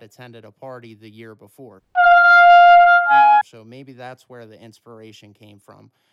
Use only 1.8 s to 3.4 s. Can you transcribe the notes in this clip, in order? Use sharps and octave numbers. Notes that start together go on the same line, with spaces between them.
F5
G#5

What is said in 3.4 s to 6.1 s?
So maybe that's where the inspiration came from.